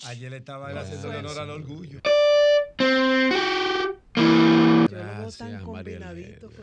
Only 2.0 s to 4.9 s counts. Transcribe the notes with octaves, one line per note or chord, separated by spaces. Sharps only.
D5
C4
F#4 G4
E3 A#3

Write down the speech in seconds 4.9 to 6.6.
Yo lo veo tan María combinadito Elena.